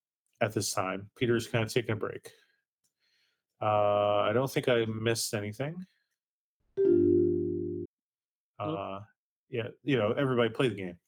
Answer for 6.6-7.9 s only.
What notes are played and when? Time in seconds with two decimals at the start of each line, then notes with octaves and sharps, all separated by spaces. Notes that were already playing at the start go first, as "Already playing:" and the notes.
6.77 G4
6.85 G2 F3 B3 D4 F4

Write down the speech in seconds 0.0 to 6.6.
at this time, Peter's kind of taking a break. Uh, I don't think I missed anything.